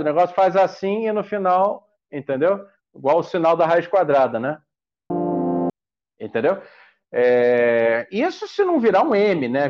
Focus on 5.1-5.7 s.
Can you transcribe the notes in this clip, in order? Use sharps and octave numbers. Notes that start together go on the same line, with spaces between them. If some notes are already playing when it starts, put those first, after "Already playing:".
Already playing: G2 D3 F3
C4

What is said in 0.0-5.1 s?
O negócio faz assim e no final, entendeu? Igual o sinal da raiz quadrada, né?